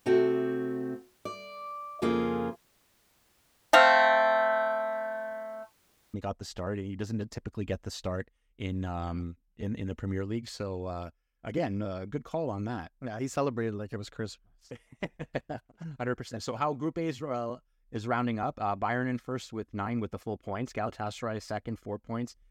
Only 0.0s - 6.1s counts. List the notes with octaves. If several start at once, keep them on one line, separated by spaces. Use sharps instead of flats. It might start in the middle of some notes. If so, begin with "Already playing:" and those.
C3 A3 C4 F#4
D5
F2 C#3 A#3 C#4 F4 G#4
A3 C4 F5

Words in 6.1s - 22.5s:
He got the start. And he doesn't typically get the start in um in, in the Premier League. So uh, again, uh, good call on that. Yeah, he celebrated like it was Christmas. Hundred percent. So how Group A is uh, is rounding up? Uh, Bayern in first with nine with the full points. Galatasaray second, four points.